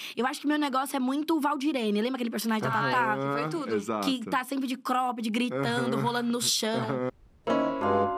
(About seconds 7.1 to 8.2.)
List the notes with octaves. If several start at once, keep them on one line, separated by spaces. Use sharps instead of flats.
D#3 A#3 C#4 E4 C5 B5
G2 G#3 D4 F#4 F5 C6